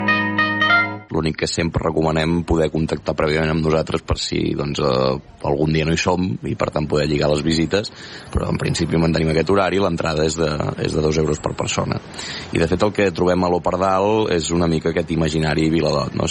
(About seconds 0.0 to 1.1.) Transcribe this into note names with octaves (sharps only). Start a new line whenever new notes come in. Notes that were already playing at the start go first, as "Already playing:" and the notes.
Already playing: G#2 F#3 B3 D#4
D#5
D#5
D#5
F5